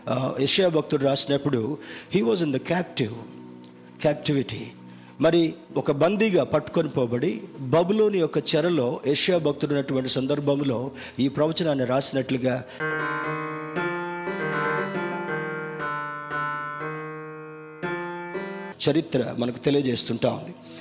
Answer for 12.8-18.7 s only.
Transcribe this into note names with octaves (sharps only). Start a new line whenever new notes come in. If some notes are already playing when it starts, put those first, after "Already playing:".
Already playing: D#3
D#3
D3
D#3
F3
G3
D#3
D3
D#3
G3
F3
F3
D#3
D3
D3
D#3
F3
G3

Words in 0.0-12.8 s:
యశయా భక్తుడు రాసినప్పుడు he was in the captive captivity మరి ఒక బందీగా పట్టుకొని పోబడి బబులోని యొక్క చెరలో ఏషియా భక్తుడున్నటువంటి సందర్భంలో ఈ ప్రవచనాన్ని రాసినట్లుగా